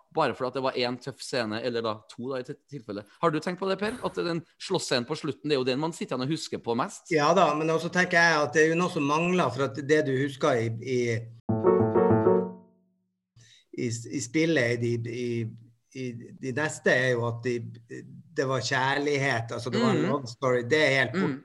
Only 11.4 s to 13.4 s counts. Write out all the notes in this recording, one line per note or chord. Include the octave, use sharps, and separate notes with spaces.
A2
F#3 A#3 F#4 A4
A2
F#3 A#3 F#4 A4
A2
F#3 A#3 F#4 A4